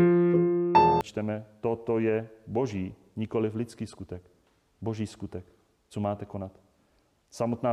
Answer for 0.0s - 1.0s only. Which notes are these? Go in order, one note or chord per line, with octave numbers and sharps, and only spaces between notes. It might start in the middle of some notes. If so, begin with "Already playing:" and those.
Already playing: F3
F3
E1 A5